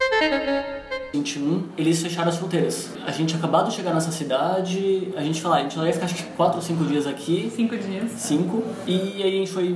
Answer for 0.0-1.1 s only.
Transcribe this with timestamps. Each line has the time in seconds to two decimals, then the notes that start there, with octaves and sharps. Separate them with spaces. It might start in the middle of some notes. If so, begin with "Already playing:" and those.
0.01 C5
0.12 A4
0.21 D#4
0.32 C#4
0.47 C#4
0.91 C5